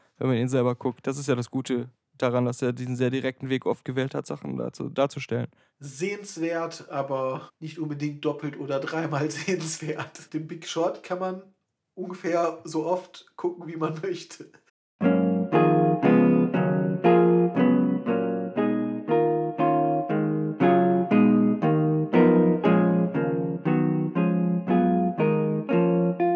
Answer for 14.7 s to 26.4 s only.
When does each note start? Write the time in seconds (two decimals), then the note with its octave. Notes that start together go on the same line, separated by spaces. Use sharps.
15.01 G#2 F#3 A#3 C#4
15.52 F2 D#3 A#3 F4 G#4
16.03 C#3 F3 G#3 B3
16.54 D#2 C#3 F#3 C#4
17.04 F3 A#3 F4 G#4
17.55 C#2 C#3 F#3 B3
18.06 A#2 F#3 A#3 C#4
18.56 B2 G#3 D#4 G#4
19.08 D#3 A#3 F4 A#4
19.58 D#3 A#3 C#4 F4
20.09 D#2 D#3 G#3
20.60 C#3 F#3 C#4 F4 G#4
21.11 B2 G#3 D#4
21.62 D#2 D#3 A#3
22.13 F#2 F3 B3 D#4 A#4
22.64 A#2 F3 G#3 C#4 G#4
23.14 D#2 C#3 F3 A#3
23.65 D#3 F#3 B3 F#4
24.15 F3 G#3 C#4 G#4
24.67 G#2 F#3 B3 F4 G#4
25.18 D#2 D#3 G#3 D#4 A#4
25.69 F3 A#3 C#4
26.20 F4